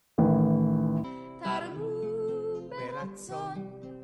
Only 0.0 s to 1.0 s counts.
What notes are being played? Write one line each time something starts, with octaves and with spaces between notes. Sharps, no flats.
A1 D#3 E3